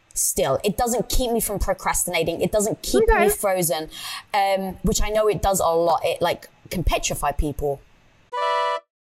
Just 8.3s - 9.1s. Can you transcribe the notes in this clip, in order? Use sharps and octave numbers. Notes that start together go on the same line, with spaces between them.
B4 D5 E5